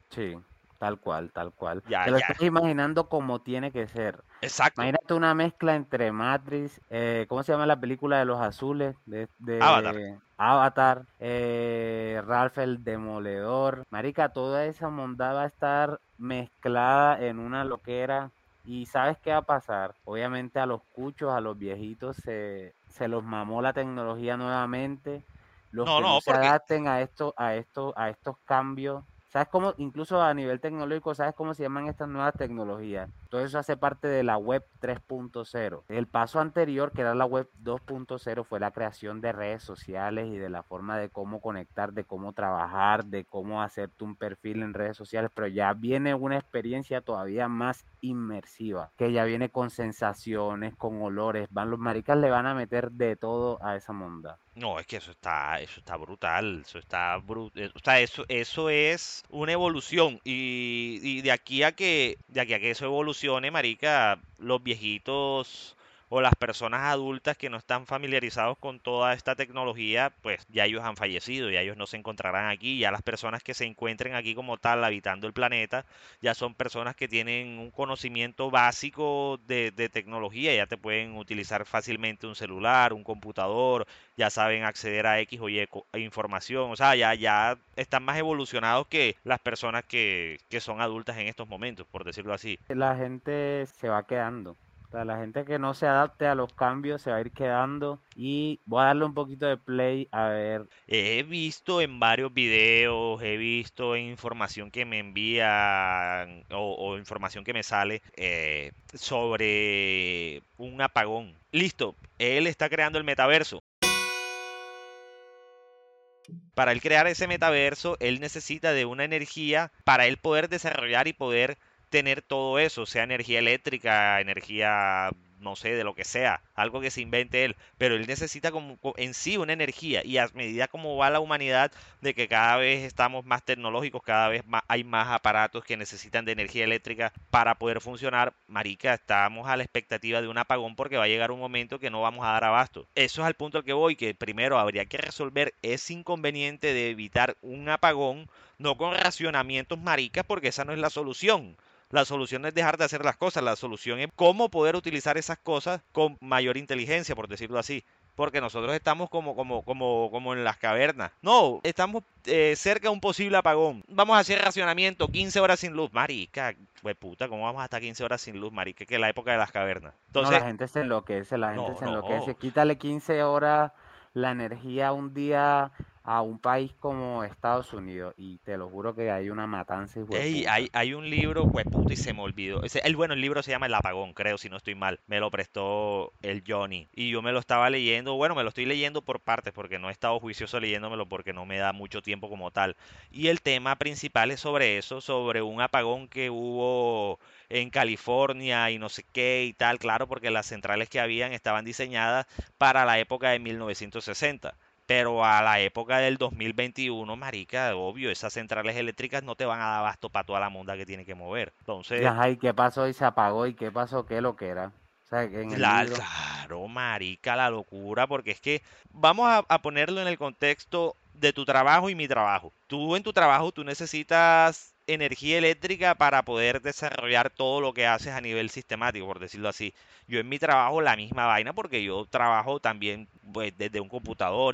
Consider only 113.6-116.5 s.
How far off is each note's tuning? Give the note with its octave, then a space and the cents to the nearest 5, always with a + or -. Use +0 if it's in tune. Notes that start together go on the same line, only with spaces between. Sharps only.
F#4 -15 B4 +0